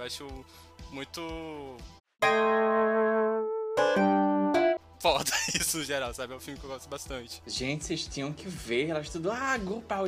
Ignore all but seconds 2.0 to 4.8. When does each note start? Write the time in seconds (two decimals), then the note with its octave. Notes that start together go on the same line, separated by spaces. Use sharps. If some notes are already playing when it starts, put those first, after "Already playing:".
2.22 A3 A4 D#5 G5 C6 G#6
3.77 D4 B4 C5 G#5
3.96 G3 D4 G5
4.54 E4 F4 F#5